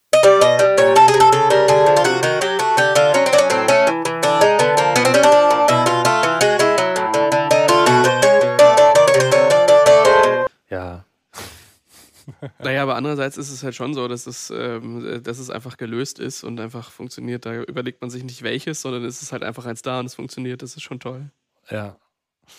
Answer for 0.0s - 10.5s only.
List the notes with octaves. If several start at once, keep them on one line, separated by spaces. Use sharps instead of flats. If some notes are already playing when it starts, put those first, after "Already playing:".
D#5
G3 D5
B2 D#5
G3
A#2 C#5
C3 A4
G#4
C3
A4
C#3 A4
G3 A#4
D3 G#4
F3
F4
C3 F#4
D#3 F#4
F#3 G4
A3 F#4
D3 G4
D3 F4
F#3 C#4
C4
F#3 D4
C#4
A2 C4
A3 C#4
E3
E3
D3 D4
G#3 D#4
D3 B3
F3 A#3
B2 B3
C4
G3 C#4
D4
F3
A#2
B2 E4
B2 F4
A3 F4
E3
G#3 F#4
G#3 E4
F#3
A2
D3
D3
D3 D#4
A3 F4
B2 F#4
B2 C5
G#3 C#5
B2
A3 D5
A2 D5
D#3 D5
C#5
C3
C5
D3 C#5
F3 D5
D3 D5
A3 D5
G#3 C5
B2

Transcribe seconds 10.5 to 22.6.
Ja. naja, aber andererseits ist es halt schon so, dass es, ähm, dass es einfach gelöst ist und einfach funktioniert. Da überlegt man sich nicht welches, sondern es ist halt einfach eins da und es funktioniert. Das ist schon toll. Ja.